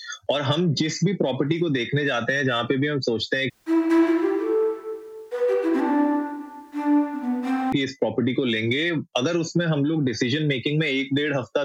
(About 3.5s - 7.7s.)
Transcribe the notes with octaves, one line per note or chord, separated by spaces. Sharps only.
E4
E4
F4
G4
A4
B4
G4
E4
C4
D4
D4
C4
B3
C4